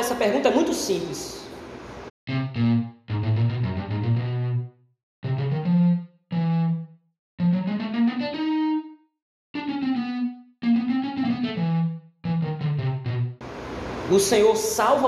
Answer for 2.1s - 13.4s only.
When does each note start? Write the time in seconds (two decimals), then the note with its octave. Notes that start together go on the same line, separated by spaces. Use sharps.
2.29 C3
2.56 A#2
3.10 G#2
3.23 A2
3.36 A#2
3.49 B2
3.63 F#2
3.77 G2
3.90 G#2
4.03 A#2
4.16 B2
5.24 C3
5.38 C#3
5.51 D#3
5.65 F3
6.32 E3
7.40 F3
7.53 F#3
7.67 G#3
7.80 A3
7.94 A#3
8.07 B3
8.21 D4
8.34 D#4
9.55 D4
9.69 C#4
9.82 C4
9.96 B3
10.63 A#3
10.76 B3
10.89 C4
11.04 C#4
11.17 C4
11.25 A#3
11.30 B3
11.44 A3
11.57 E3
12.25 E3
12.42 D#3
12.61 D3
12.78 C3
13.06 B2